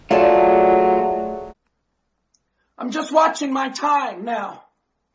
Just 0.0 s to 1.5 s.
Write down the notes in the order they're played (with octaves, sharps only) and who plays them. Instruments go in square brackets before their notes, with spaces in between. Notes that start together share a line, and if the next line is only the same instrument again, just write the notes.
[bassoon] F#3 [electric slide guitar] A3 F4 [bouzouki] G#4 D5 A5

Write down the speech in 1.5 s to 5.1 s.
I'm just watching my time now.